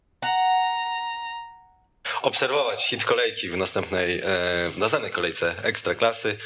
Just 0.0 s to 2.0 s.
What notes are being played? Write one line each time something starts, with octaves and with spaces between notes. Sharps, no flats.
F#5 A#5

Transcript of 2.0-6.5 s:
obserwować hit kolejki w następnej, e, w następnej kolejce Ekstraklasy.